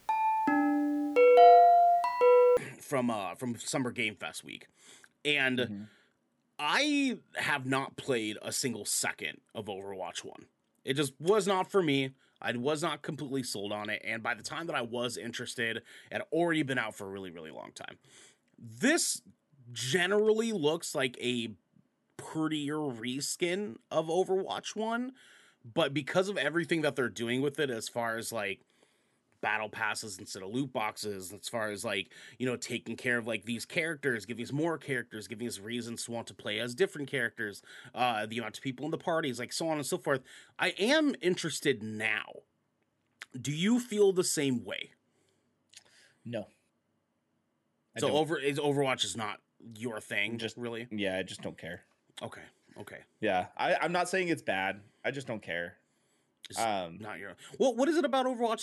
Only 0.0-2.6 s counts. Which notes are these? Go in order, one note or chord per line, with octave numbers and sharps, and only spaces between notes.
A5
D4
B4
F5
B5
B4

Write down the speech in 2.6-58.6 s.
from uh from Summer Game Fest week, and Mhm. I have not played a single second of Overwatch One. It just was not for me. I was not completely sold on it, and by the time that I was interested, it had already been out for a really, really long time. This generally looks like a prettier reskin of Overwatch One, but because of everything that they're doing with it, as far as like battle passes instead of loot boxes, as far as like you know taking care of like these characters, giving us more characters, giving us reasons to want to play as different characters, uh, the amount of people in the parties, like so on and so forth. I am interested now. Do you feel the same way? No. I so don't. over is Overwatch is not your thing, Just- really yeah, I just don't care. okay, okay. Yeah, I, I'm not saying it's bad. I just don't care. Just Um, not your. What what is it about Overwatch